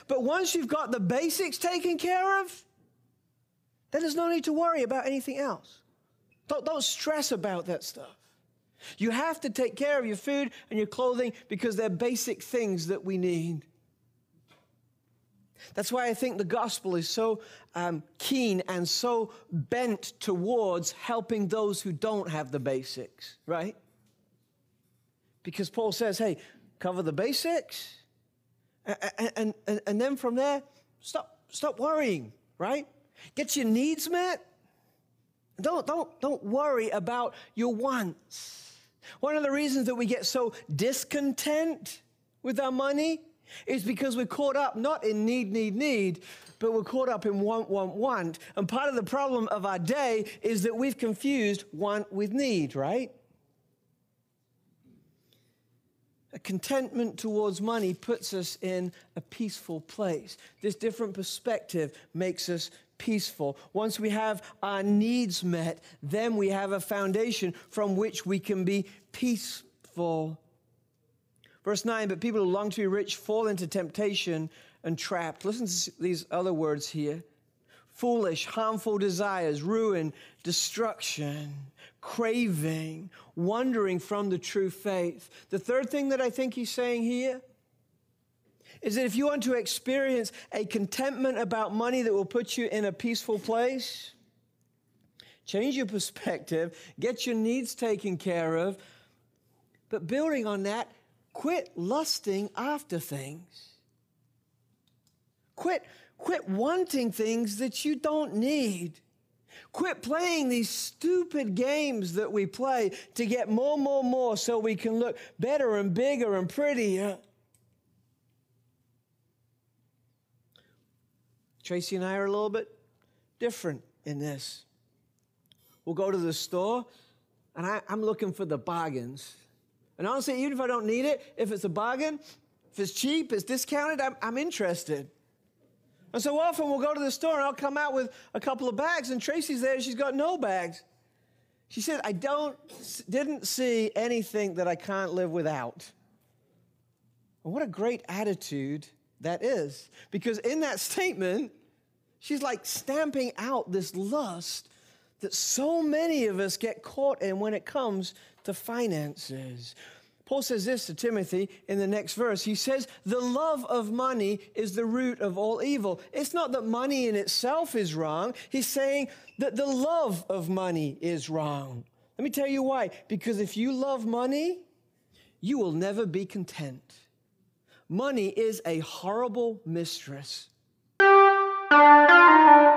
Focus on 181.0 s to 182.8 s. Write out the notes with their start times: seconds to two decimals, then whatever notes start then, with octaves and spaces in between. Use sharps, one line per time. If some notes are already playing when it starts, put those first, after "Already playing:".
Already playing: G4
181.71 D4
182.08 F4
182.28 D#4
182.47 D4